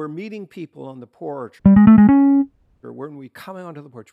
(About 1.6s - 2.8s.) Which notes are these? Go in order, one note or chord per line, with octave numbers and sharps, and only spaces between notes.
G3
G#3
A3
G#3
C#4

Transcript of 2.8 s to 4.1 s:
or when we come onto the porch,